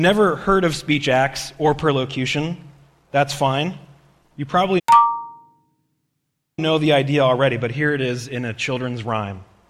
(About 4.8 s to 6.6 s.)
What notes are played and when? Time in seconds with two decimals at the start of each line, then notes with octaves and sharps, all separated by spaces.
4.88 A#5 D6